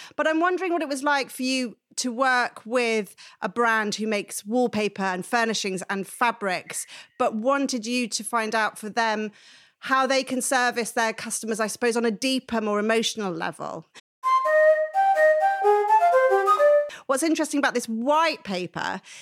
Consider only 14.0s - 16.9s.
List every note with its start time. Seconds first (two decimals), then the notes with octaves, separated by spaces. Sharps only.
14.24 C6
14.45 D#5
14.94 G5
15.15 D#5
15.40 G5
15.63 G#4
15.88 A5
16.00 F5
16.12 C5
16.30 G4
16.46 D#6
16.58 D5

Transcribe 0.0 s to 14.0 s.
But I'm wondering what it was like for you to work with a brand who makes wallpaper and furnishings and fabrics, but wanted you to find out for them how they can service their customers, I suppose, on a deeper, more emotional level.